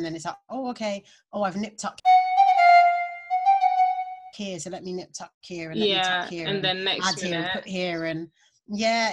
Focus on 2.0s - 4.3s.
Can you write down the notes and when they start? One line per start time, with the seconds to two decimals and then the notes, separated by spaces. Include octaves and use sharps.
2.04 F#5
2.36 G5
2.46 F#5
2.56 F5
3.30 F#5
3.45 G5
3.60 F#5
3.76 F#5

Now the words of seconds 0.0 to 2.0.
and then it's like, oh, okay, oh, I've nip tuck